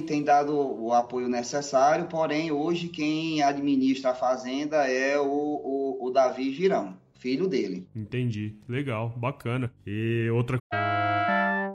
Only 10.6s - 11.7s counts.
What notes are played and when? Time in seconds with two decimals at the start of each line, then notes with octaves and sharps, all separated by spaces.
10.72 G#2 E4 F5
11.28 G3 A5